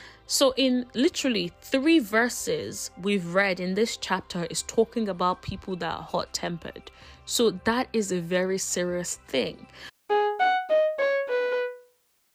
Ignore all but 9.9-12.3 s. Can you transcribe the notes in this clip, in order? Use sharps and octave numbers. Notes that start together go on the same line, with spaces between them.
G#4
F#5
D#5
C#5
B4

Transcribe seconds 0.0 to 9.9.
So, in literally three verses we've read in this chapter, is talking about people that are hot tempered. So, that is a very serious thing.